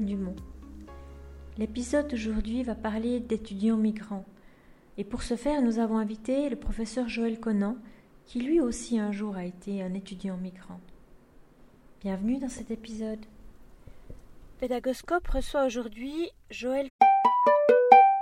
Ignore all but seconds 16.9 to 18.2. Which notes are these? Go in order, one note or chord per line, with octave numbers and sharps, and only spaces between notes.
G5
B5
D5
B4
G5